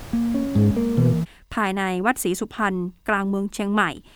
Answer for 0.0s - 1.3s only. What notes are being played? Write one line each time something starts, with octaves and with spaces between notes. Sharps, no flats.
A#3
C#4
G#2 G#3
A#3
B2 E3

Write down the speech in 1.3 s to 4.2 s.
ภายในวัดศรีสุพรรณกลางเมืองเชียงใหม่